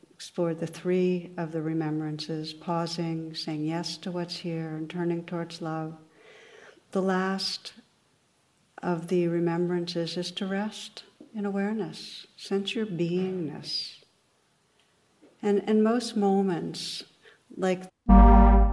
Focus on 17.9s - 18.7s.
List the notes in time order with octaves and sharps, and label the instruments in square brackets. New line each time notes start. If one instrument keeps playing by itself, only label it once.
[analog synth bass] G#1 [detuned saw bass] G3 [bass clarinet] A#3